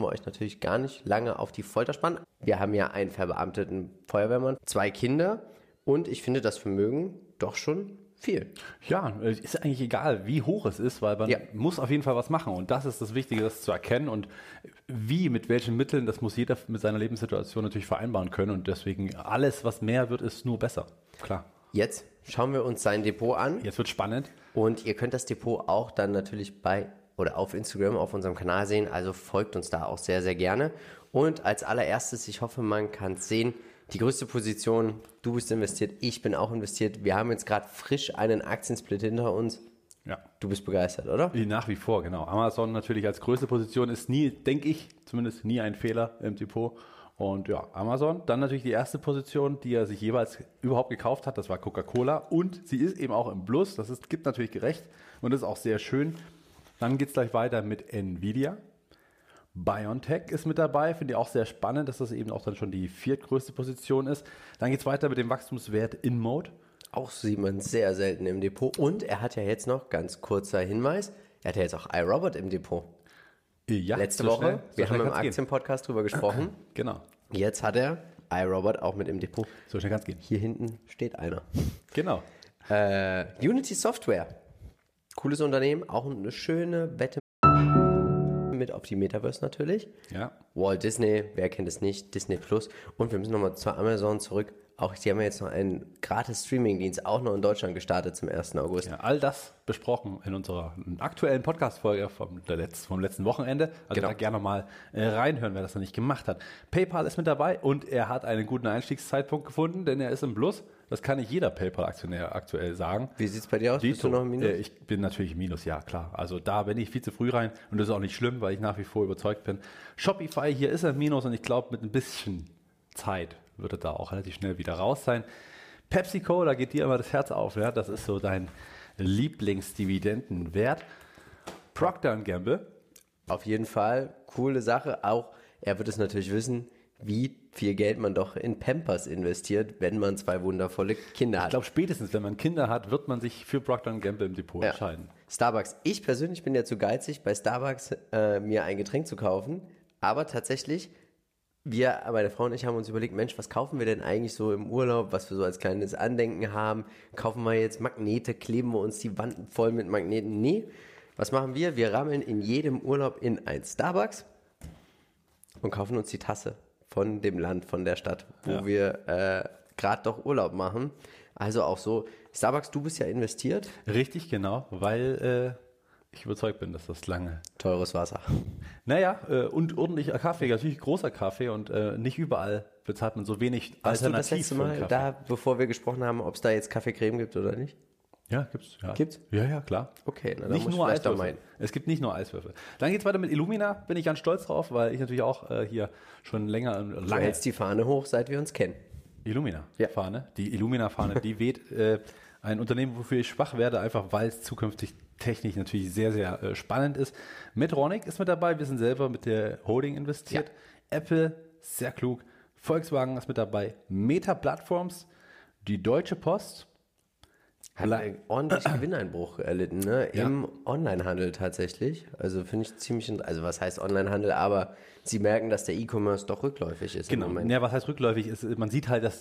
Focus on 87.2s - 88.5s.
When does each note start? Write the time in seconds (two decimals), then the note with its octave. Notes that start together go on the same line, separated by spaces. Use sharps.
87.43 D2 E6
87.75 F#3
88.07 D2